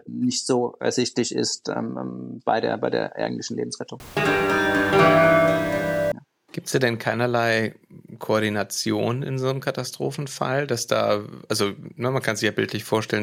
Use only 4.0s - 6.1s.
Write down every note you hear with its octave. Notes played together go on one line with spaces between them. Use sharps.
G#3
G2 G3
D#4
G2
G3
E3 A#3
D#4
G3
G3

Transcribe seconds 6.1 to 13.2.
Ja. Gibt es denn keinerlei Koordination in so einem Katastrophenfall, dass da, also ne, man kann sich ja bildlich vorstellen,